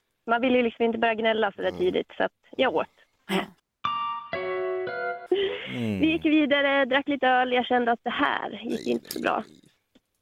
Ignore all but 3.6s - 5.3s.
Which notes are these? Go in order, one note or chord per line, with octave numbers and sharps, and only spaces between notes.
A#5 D6
F#4 C#5 E5
B4 F5